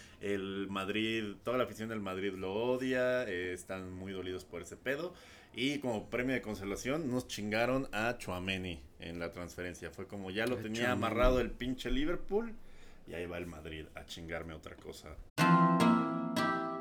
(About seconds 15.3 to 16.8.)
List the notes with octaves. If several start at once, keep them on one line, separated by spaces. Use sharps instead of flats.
E3 F3 C4
A#3 E4
E4 G4